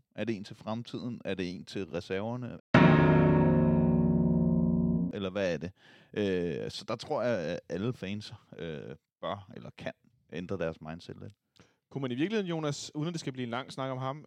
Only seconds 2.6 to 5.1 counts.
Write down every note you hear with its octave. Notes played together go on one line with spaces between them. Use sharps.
A#1 F2 D#3 F#3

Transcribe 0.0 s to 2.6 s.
Er det en til fremtiden? Er det en til reserverne?